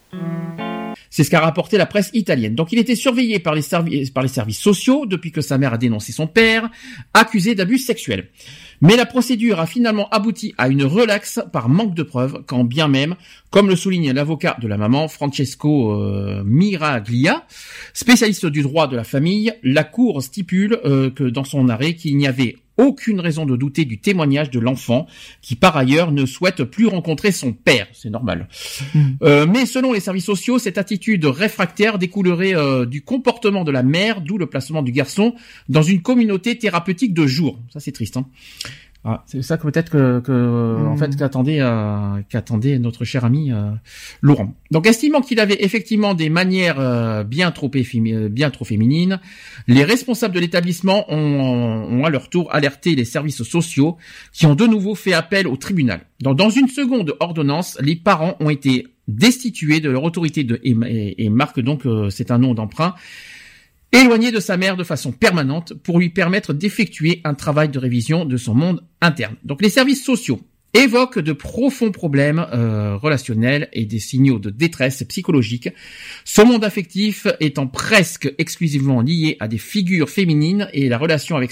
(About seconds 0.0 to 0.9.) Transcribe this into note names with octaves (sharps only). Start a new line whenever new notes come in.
E3 F#3
F3 A3 C#4 F4